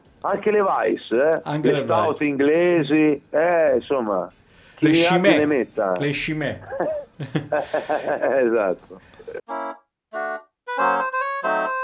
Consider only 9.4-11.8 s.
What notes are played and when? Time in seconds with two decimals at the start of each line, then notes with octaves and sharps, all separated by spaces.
9.48 A#3 C#4 E4
10.13 A3 D4 F#4
10.67 B4
10.77 F#3 A#3 C#4 C5
10.99 C5
11.13 C5
11.21 C#5
11.43 F#3 A3 C4 D#4 C5